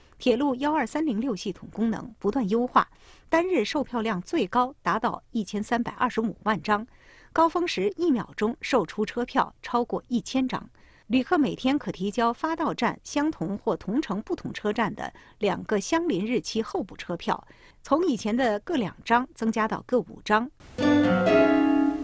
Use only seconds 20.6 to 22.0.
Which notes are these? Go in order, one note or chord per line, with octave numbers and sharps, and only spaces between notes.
B3 D4 D5
F3 F#3
C#4 D#4 F4 G#4 E5